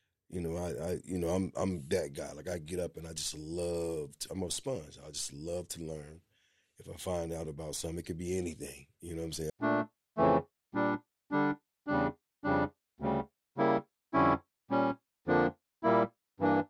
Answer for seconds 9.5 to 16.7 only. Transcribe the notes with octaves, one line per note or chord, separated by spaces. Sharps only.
A#2 A3 D4
F2 C#3 E3 A3
A#2 G3 D4
D3 G3 D4
E2 C#3 G3 D4
F2 C#3 G3 D4
D2 C#3 G3
C#3 G3 A#3 E4
F2 D3 G3 C#4 E4
A#2 G3 C#4
F2 D3 F3 A#3 D4
A#2 G3 A#3 E4
G2 E3 A#3 D4